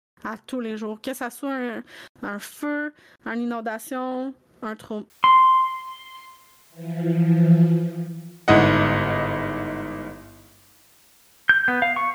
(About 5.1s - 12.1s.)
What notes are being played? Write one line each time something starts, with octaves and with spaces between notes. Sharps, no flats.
C6
E3 F3
G1 G#2 E4 D#5 F#5
G6
B3
F5
C#6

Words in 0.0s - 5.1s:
À tous les jours. Que ce soit un, feu, une inondation, un trauma.